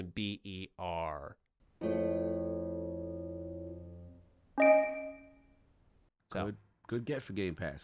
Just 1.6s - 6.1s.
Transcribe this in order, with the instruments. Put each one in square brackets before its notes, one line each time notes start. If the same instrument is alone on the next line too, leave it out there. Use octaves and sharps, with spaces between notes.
[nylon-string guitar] F2 A3 [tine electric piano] E4 F4 C#5
[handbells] C#4 D#5 D7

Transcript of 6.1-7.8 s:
So Good, good get for Game Pass.